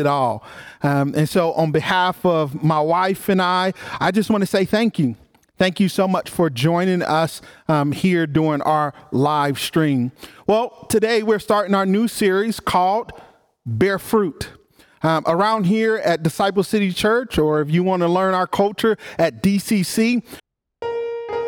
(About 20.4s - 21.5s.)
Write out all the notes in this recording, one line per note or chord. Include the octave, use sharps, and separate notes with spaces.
A#4
G#4
A#4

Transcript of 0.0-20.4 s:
it all. Um, and so, on behalf of my wife and I, I just want to say thank you. Thank you so much for joining us um, here during our live stream. Well, today we're starting our new series called Bear Fruit. Um, around here at Disciple City Church, or if you want to learn our culture at DCC,